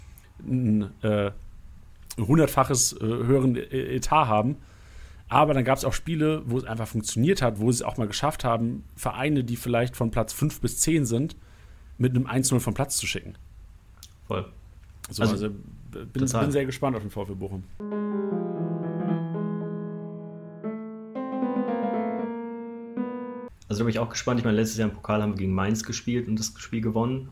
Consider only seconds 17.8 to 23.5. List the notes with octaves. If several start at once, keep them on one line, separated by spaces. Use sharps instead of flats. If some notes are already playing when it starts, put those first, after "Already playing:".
Already playing: G#3
G#3
G3
F3
E3
E3
F3
E3
G#3
G#3
A3
C4
C4
B3
B3
A#3
A#3
A3
A#3
B3